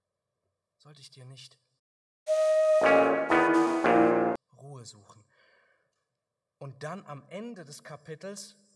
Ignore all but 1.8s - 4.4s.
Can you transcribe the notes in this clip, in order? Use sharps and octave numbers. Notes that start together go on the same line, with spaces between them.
D#5
A1 A#2 C#4
E2 D#3 B3 E4
E4
A#1 D#2 A#2